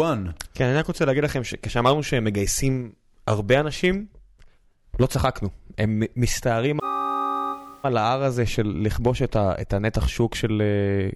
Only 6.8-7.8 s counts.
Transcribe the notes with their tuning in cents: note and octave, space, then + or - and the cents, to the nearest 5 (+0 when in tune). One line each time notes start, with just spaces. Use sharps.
C#4 +0 G4 +0 D#6 +0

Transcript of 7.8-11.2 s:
על ההר הזה של לכבוש את, ה, את הנתח שוק של אה,